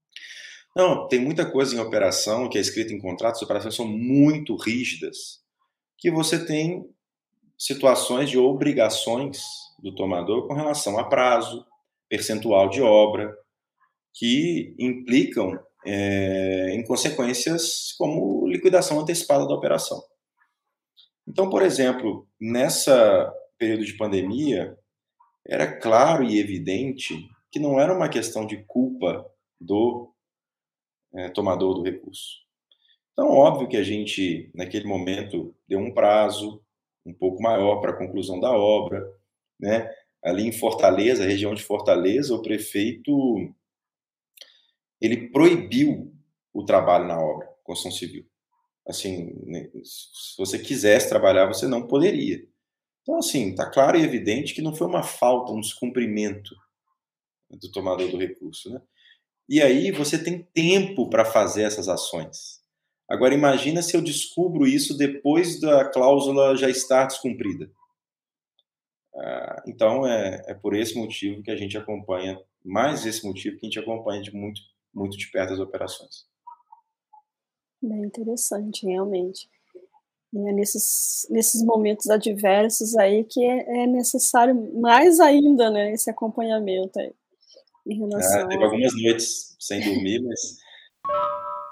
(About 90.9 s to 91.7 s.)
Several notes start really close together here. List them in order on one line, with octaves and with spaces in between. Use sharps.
C#6 D5 E6 B5 D#6